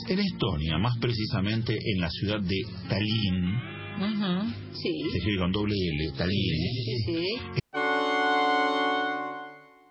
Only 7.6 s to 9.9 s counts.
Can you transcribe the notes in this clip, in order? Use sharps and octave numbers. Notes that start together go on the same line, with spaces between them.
D3 C#4 F#4 F#5 C6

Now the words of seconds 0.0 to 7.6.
En Estonia, más precisamente en la ciudad de Tallinn, se Sí, escribe con doble L, Tallinn, sí, sí.